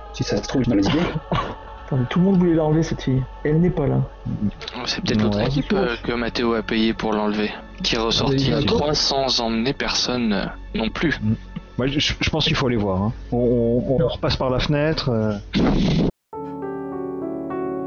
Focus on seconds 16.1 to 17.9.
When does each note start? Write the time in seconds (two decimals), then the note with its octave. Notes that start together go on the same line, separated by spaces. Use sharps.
16.33 D2 D3 F#3 C#4 A4
16.62 G4
16.92 F#4
17.22 E4
17.50 F#4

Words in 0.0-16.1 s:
Si ça se trouve, dans les idées. Tout le monde voulait l'enlever cette fille. Elle n'est pas là. C'est peut-être l'autre équipe euh, que Matteo a payé pour l'enlever, qui est ressorti Ah, à oui. 3 sans emmener personne non plus. Moi, je, je pense qu'il faut aller voir. hein. On, on- on repasse par la fenêtre. euh,